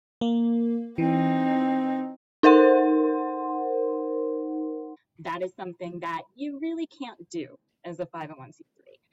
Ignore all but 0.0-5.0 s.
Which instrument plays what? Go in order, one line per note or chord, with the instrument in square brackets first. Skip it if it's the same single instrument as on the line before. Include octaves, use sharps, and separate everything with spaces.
[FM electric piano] A#3
[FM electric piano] E3 [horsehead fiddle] C4 D#4
[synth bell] D#4 A#4 C5 F#5 C6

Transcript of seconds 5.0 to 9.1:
That is something that you really can't do as a 501c3.